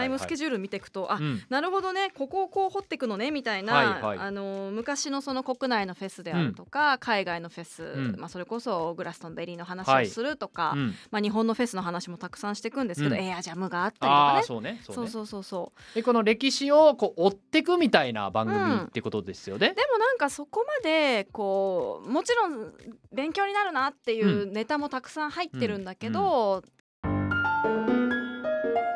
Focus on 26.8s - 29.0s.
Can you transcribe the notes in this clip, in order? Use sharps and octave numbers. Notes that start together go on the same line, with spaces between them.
G1
F6
A5
A3
A3
B3
G#6
D#5
A#3
F5